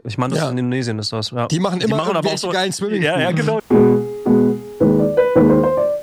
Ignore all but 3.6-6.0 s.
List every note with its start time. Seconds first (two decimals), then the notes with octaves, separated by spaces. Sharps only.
3.70 B2 G#3 B3 G#4
4.26 B2 G#3 B3
4.80 D#2 D#3 G#3 B4
4.99 D5
5.17 B4
5.36 D#2 D#3 G#3 B4
5.49 C5
5.63 C5
5.77 D5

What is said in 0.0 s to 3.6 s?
Ich meine, das Ja. ist in Indonesien ist das. Ja. Die machen immer irgendwelche geilen Swimmingpools. Ja, ja, genau.